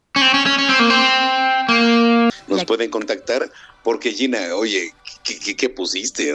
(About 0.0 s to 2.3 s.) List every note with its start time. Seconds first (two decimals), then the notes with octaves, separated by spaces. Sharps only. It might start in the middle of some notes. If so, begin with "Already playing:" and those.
0.16 C#4
0.22 C4
0.34 C#4
0.46 C#4
0.58 C#4
0.69 C4
0.80 A#3
0.90 C4
1.69 A#3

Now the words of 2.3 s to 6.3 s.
nos pueden contactar porque Gina, oye, ¿qué, pusiste?